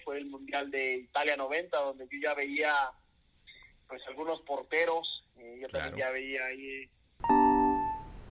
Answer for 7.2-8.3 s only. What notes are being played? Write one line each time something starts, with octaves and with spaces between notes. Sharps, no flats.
A#5
B3 D4 G4 A5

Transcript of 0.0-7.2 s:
fue el Mundial de Italia 90, donde yo ya veía pues algunos porteros, yo también ya veía ahí